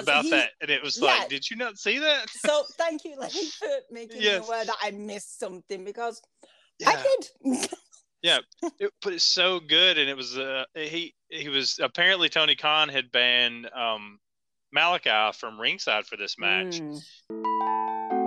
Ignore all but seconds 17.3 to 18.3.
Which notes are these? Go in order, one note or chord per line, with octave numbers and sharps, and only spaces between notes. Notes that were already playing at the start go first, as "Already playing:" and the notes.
Already playing: A3 E4 A4
B5
G5
A5
G5
A3 C4 F#4 A4 F#5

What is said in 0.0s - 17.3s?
about He- that. And it was Yeah. like, did you not see that? So thank you, Lenny, for making Yes. me aware that I missed something because Yeah. I did. Yeah, it, but it's so good, and it was uh, he he was apparently Tony Khan had banned um, Malachi from ringside for this match, Mm.